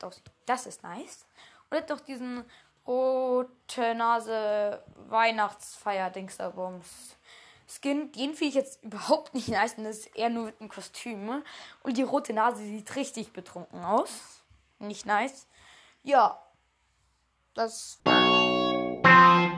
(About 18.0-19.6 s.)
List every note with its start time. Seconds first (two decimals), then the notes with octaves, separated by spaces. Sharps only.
18.07 B1 C#5
19.04 F3 C4 C5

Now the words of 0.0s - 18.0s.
aussieht. Das ist nice. Und er hat doch diesen rote Nase Weihnachtsfeier Dingsabums Skin. Den finde ich jetzt überhaupt nicht nice. Und das ist eher nur mit einem Kostüm. Und die rote Nase sieht richtig betrunken aus. Nicht nice. Ja. Das